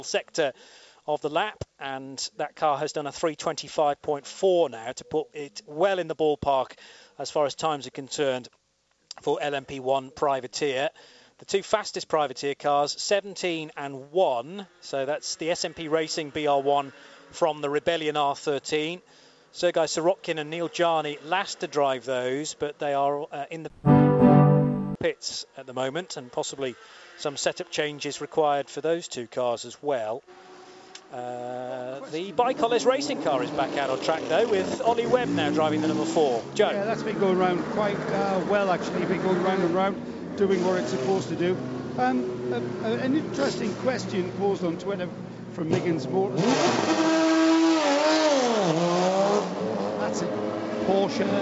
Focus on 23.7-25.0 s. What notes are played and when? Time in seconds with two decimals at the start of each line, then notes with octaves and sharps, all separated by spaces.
23.85 D3 G3 B3
24.20 D3 G3 B3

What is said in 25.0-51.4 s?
pits at the moment, and possibly some setup changes required for those two cars as well. Uh, the ByKolles racing car is back out on track though, with Ollie Webb now driving the number four. Joe. Yeah, that's been going around quite uh, well actually. Been going round and round, doing what it's supposed to do. Um, an interesting question posed on Twitter from Miggins Motors. That's it. Porsche